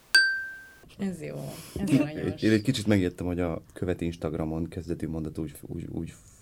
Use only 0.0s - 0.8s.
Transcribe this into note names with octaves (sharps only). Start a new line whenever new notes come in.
G6